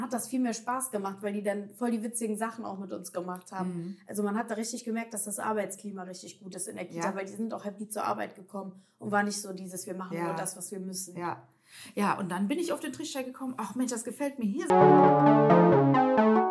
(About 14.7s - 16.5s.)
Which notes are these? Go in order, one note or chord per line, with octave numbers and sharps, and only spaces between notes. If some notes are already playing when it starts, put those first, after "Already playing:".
Already playing: F#3 G#4
D3
D4
C#4
D3 D4
D4
A3
F3 D#4
C#3
C4 G#4
A3
F#4